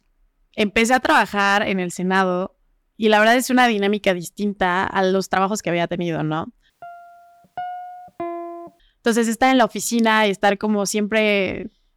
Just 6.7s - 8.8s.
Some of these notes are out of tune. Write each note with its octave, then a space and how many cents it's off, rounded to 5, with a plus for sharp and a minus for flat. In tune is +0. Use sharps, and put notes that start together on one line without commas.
F5 -10
F#5 -45
F4 -35